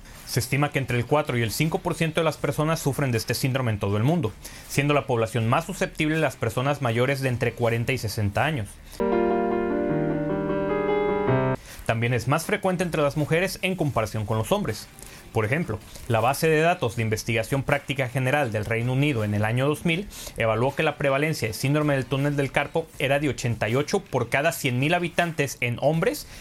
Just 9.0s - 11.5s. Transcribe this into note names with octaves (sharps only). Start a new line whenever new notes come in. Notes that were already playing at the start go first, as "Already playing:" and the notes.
Already playing: G3 A#3
F4
F4
F4
D4
D#3
D4
G3
G3
G#4
G#4
G3
C3